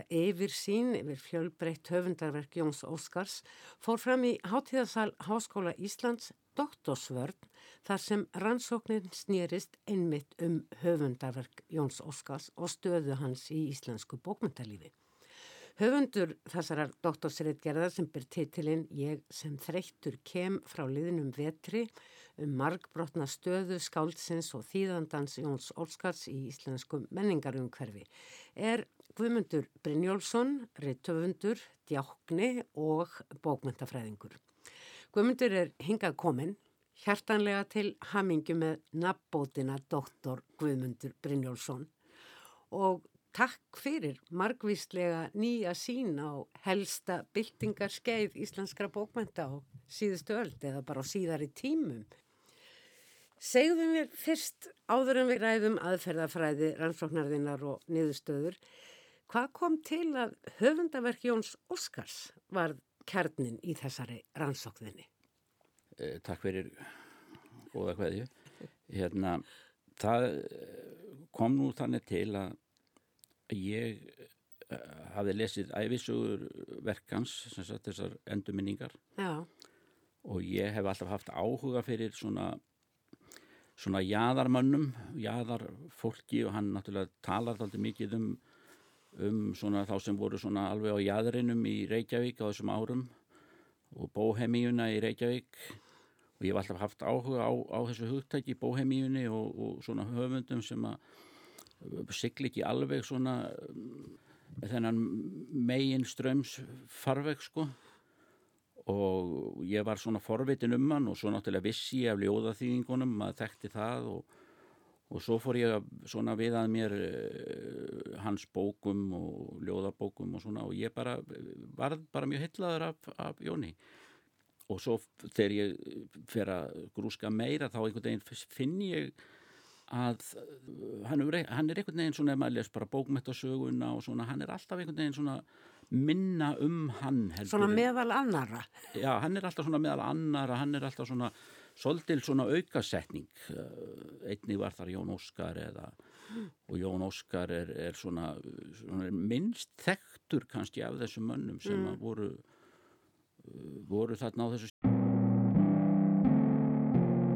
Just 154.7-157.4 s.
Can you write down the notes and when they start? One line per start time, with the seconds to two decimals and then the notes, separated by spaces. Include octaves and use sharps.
154.84 A#2 G3 C4
155.54 E3 G3 A#3 D4
156.25 D3 A3 C4
156.94 C3 F3 A#3